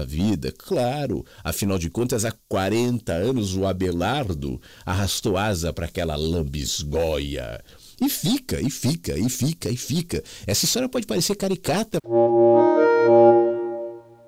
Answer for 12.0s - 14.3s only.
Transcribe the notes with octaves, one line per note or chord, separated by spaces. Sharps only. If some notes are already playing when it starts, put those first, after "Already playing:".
A#2
A#2
D#4
A#4
A#2